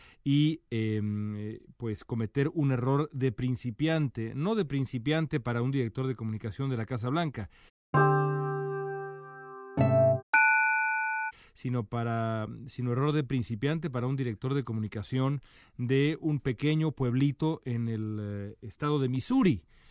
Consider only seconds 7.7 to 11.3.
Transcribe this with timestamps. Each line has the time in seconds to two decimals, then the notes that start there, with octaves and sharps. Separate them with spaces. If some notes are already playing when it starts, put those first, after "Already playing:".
7.94 D3 C4 G4
9.77 G#2 C3 A3 C#4 E5
10.33 A5 F#6 D7 D#7